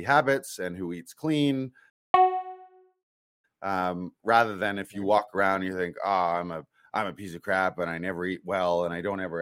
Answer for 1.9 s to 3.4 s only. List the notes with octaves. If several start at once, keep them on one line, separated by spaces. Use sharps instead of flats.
F#4